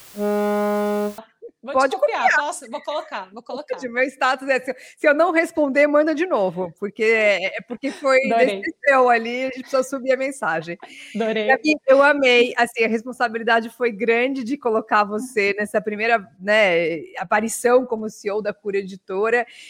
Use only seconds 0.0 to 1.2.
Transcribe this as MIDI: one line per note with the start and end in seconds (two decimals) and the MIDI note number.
0.17 1.06 56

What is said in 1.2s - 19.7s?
Eu, Vou Pode copiar, copiar. Posso? Vou colocar, vou colocar. Meu status é se, se eu não responder, manda de novo, porque é, é porque foi seu ali, a gente precisa subir a mensagem. Adorei. Eu amei, assim, a responsabilidade foi grande de colocar você nessa primeira né, aparição como CEO da Cura Editora,